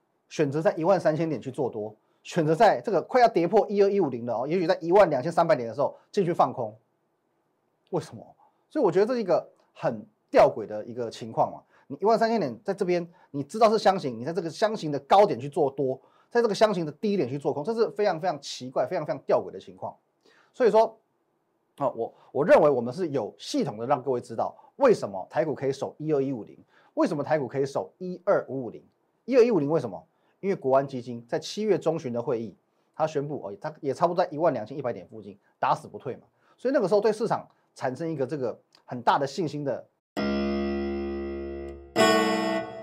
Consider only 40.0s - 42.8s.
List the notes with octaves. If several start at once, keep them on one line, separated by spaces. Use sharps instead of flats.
C#2
C2 A3 F#4